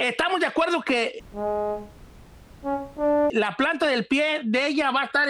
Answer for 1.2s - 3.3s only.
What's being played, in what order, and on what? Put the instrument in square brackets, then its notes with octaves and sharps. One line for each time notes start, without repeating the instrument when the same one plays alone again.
[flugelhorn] G#3
C#4
D4